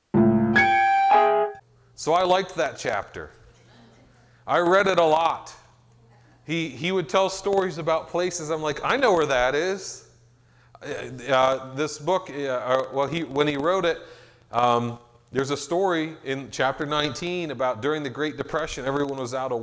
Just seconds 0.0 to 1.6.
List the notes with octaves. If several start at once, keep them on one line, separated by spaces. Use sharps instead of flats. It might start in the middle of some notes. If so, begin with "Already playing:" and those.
C#2 A2
G5 G#6 C#7
G#4 E5 G#5